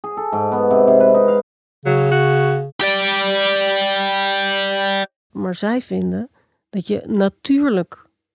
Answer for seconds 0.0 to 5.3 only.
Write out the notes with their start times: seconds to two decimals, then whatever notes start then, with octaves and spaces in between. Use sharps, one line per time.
0.04 G#4
0.17 A4
0.32 G#2
0.52 B3
0.70 C3
0.87 C3
1.00 B4
1.14 D#4
1.28 F5
1.86 C#3 F#3
2.11 F#4
2.80 G4 D5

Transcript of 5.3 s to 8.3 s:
Maar zij vinden dat je natuurlijk